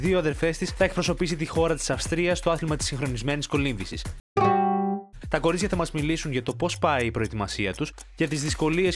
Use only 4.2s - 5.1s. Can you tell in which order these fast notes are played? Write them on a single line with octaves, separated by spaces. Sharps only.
G4 F#4 G3